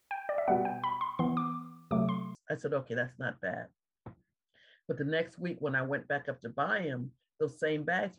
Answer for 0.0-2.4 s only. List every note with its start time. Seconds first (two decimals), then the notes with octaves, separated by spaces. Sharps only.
0.11 G5
0.29 D5
0.38 E5
0.48 B2 G3 B3 F#5
0.65 G5
0.84 B5
1.01 C6
1.19 E3 B3 C6
1.37 D6
1.91 C3 F#3 A3 D6
2.09 C6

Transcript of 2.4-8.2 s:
I said, okay, that's not bad. But the next week, when I went back up to buy them, those same bags